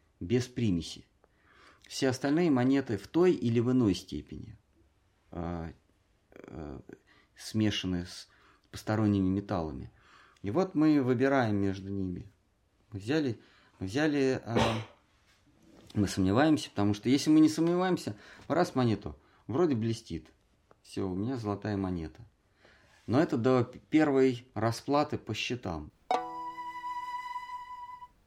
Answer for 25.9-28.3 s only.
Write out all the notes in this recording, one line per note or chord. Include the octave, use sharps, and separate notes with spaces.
E3 F#5 B5